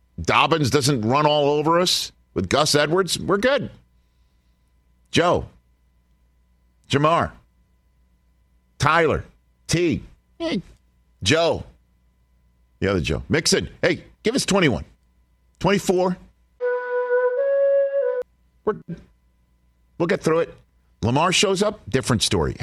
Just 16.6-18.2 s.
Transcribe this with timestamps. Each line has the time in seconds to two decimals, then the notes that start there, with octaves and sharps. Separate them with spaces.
16.61 B4
17.36 C#5
18.02 B4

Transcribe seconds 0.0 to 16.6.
Dobbins doesn't run all over us with Gus Edwards. We're good. Joe, Ja'Marr, Tyler, T, hey, Joe, the other Joe, Mixon. Hey, give us 21, 24.